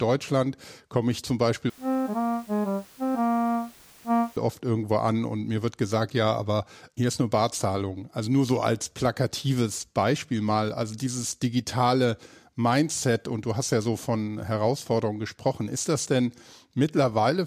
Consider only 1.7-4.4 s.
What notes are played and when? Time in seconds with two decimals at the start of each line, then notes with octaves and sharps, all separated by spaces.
1.81 C4
2.08 G#3
2.15 A#3
2.49 G#3
2.66 G3
3.00 C4
3.16 A#3
4.07 A#3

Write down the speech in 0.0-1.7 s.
Deutschland komme ich zum Beispiel